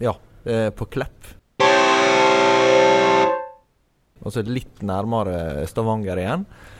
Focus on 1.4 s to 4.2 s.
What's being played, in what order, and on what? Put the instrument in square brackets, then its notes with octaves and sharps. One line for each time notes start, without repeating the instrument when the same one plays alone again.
[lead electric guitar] E4 G4 [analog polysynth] C5 C#5 A5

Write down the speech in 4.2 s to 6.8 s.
Altså litt nærmere Stavanger igjen.